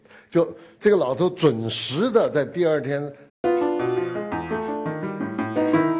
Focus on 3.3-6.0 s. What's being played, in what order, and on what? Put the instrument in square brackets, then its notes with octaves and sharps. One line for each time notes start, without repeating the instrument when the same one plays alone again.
[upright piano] B3 [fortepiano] F4
[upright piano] D4
B2
F3
G#3
E2
A3
D4
D#3
G3
A2
A2
[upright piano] B3 [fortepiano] D#4
[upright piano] D#3 [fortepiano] E4